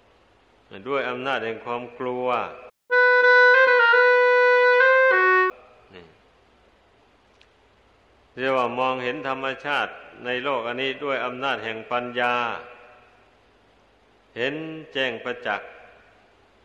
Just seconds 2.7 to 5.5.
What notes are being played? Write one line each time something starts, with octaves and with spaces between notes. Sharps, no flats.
B4
B4
C5
B4
A#4
B4
C5
F#4